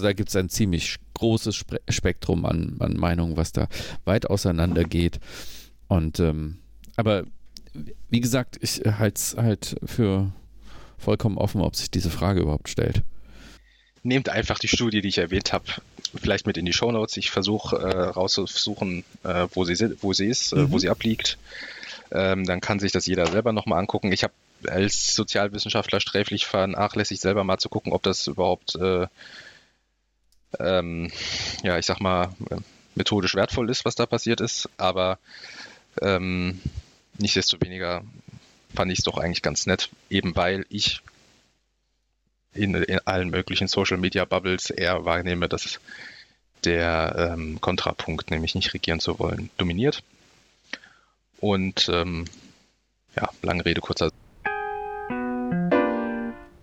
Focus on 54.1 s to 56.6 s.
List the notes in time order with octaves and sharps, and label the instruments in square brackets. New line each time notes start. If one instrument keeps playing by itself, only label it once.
[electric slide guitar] G#4 G5 G#5
B3 F#4
F3
[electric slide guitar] A#3 G4 [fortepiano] D4 F4 B4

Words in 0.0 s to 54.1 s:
da gibt es ein ziemlich großes Spe Spektrum an, an Meinungen, was da weit auseinander geht. Und ähm, aber wie gesagt, ich halte es halt für vollkommen offen, ob sich diese Frage überhaupt stellt nehmt einfach die Studie, die ich erwähnt habe, vielleicht mit in die Show Notes. Ich versuche äh, rauszusuchen, äh, wo, sie, wo sie ist, mhm. äh, wo mhm. sie abliegt. Ähm, dann kann sich das jeder selber nochmal angucken. Ich habe als Sozialwissenschaftler sträflich vernachlässigt, selber mal zu gucken, ob das überhaupt, äh, ähm, ja, ich sag mal, methodisch wertvoll ist, was da passiert ist. Aber ähm, nichtsdestoweniger fand ich es doch eigentlich ganz nett, eben weil ich in, in allen möglichen Social Media Bubbles eher wahrnehme, dass der ähm, Kontrapunkt, nämlich nicht regieren zu wollen, dominiert. Und ähm, ja, lange Rede, kurzer